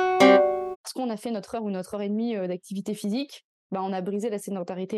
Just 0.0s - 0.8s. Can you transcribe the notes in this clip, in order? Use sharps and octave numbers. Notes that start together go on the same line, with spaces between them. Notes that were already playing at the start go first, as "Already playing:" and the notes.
Already playing: F#4
G3 C4